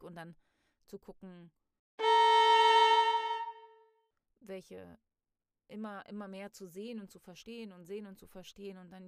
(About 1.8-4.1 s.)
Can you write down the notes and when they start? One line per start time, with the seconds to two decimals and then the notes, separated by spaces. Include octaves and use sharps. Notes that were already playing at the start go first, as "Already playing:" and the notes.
2.01 A4 A#5